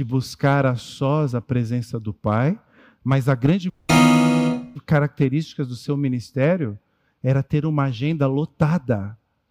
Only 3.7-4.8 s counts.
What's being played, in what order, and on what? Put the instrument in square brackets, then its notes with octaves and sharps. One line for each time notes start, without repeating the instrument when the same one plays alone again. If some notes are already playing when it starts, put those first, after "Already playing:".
[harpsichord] D#3 E3 B3 C#4 D#4 F4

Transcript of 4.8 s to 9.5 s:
característica do seu ministério era ter uma agenda lotada